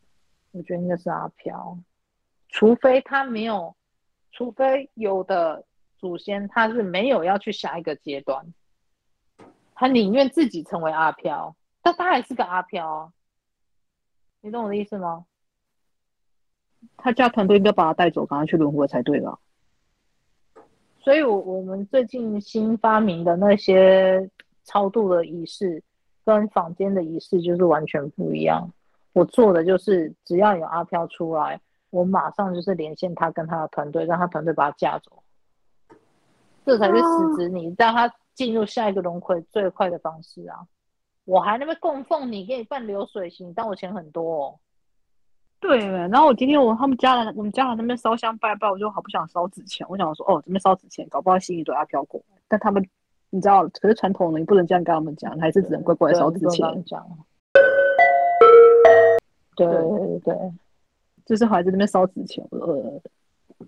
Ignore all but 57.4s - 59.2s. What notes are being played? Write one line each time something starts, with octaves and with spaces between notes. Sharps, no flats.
C#5
F5
A#4
E5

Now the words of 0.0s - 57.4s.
我觉得应该是阿飘。除非他没有，除非有的祖先他是没有要去下一个阶段，他宁愿自己成为阿飘，但他还是个阿飘，你懂我的意思吗？他家团队应该把他带走，赶快去轮回才对吧？所以我，我们最近新发明的那些超度的仪式，跟坊间的仪式就是完全不一样。我做的就是，只要有阿飘出来。我马上就是连线他跟他的团队，让他团队把他架走，这才是实质你让他进入下一个轮回最快的方式啊！我还那边供奉你，给你办流水席，但我钱很多哦。对，然后我今天我他们家人，我们家人那边烧香拜拜，我就好不想烧纸钱，我想说哦，这边烧纸钱，搞不好吸引一堆阿飘过来。但他们你知道，可是传统的你不能这样跟他们讲，还是只能乖乖烧纸钱讲。